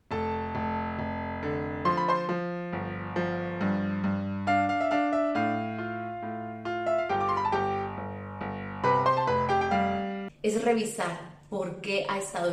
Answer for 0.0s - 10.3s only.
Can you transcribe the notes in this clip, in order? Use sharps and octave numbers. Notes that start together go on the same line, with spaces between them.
F1 A4 A5
F1
F1
D3
F3 C6
B5
C5 C6
F3
G1
F3
G2
G2
D4 F5
F5
E5
D4 F5
E5
A2 F5
F4
A2
F4
E5
F5
G1 G4 G5
D6
C6
B5
A5
G1 G4 G5
G1
G1
C3 B4 B5
C5 C6
A5
F1 B4 B5
G4 G5
G5
G3 F5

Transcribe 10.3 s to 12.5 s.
es revisar por qué ha estado